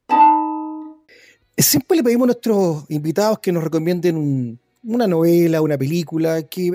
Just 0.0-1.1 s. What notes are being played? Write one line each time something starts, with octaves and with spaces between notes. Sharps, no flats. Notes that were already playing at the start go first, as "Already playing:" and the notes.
D#4 A5 B5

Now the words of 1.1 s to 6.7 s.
Siempre le pedimos a nuestros invitados que nos recomienden un, una novela, una película que